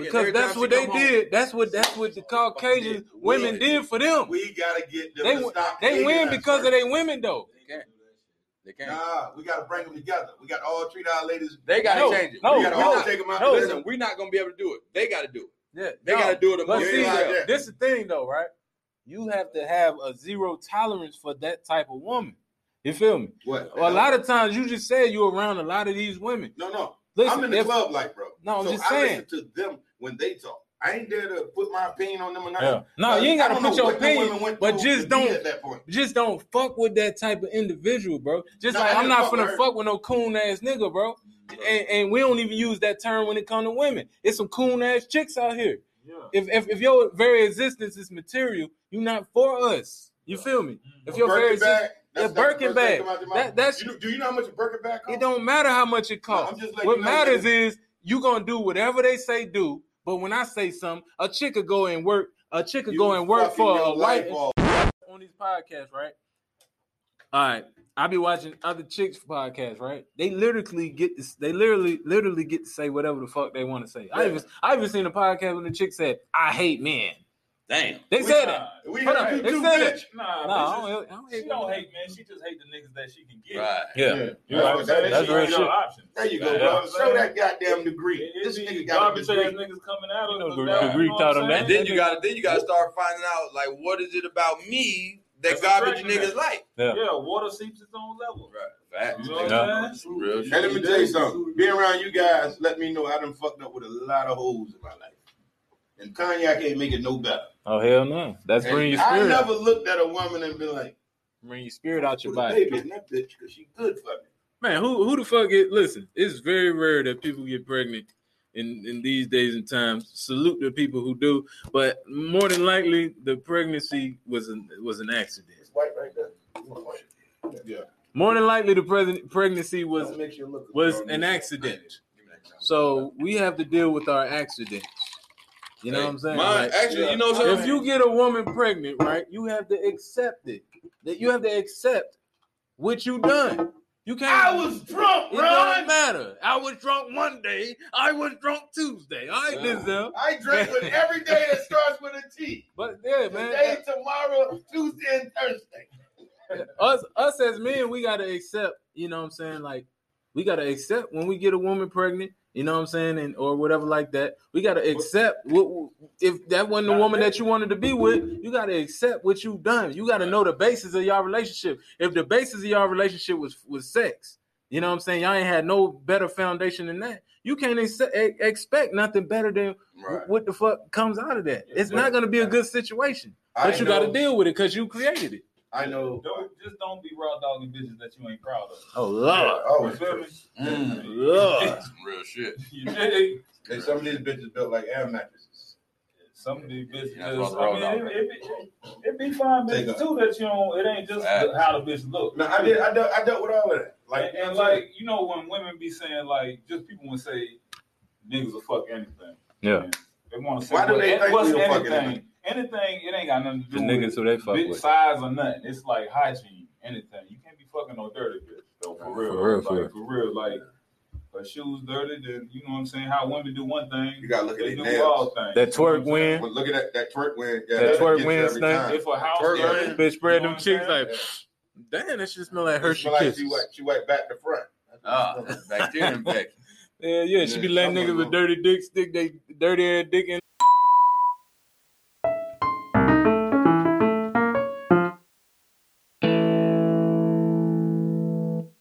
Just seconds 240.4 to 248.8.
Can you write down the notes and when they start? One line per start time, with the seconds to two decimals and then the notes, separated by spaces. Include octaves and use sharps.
240.60 B5
242.24 E5
242.62 C6
242.95 C2
243.08 D#4
243.25 A3
243.52 C#4
243.65 E3
243.85 E4
244.00 A3
244.35 A#3
244.55 C#5
244.91 F3
246.23 E3 A3